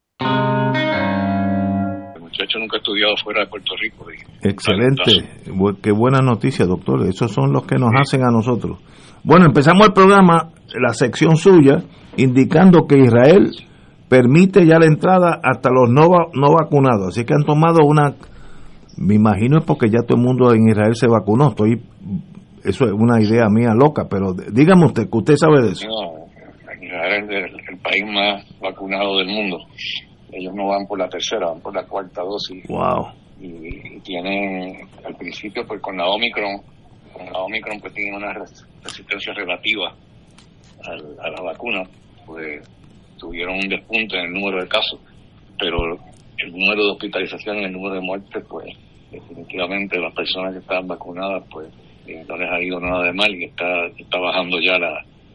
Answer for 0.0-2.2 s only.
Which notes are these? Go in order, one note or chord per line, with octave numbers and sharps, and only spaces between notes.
C3 G#3
D#4
G2 C#4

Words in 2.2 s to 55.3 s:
El muchacho nunca ha estudiado fuera de Puerto Rico. Y, Excelente. Qué buena noticia, doctor. Esos son los que nos hacen a nosotros. Bueno, empezamos el programa, la sección suya, indicando que Israel permite ya la entrada hasta los no, va- no vacunados. Así que han tomado una, me imagino es porque ya todo el mundo en Israel se vacunó. Estoy, eso es una idea mía loca, pero dígame usted, que usted sabe de eso. No, es el, el país más vacunado del mundo. Ellos no van por la tercera, van por la cuarta dosis. Wow. Y, y tienen, al principio, pues con la Omicron, con la Omicron pues tienen una res- resistencia relativa al- a la vacuna, pues tuvieron un despunte en el número de casos, pero el número de hospitalizaciones, el número de muertes, pues definitivamente las personas que estaban vacunadas, pues no les ha ido nada de mal y está, está bajando ya la,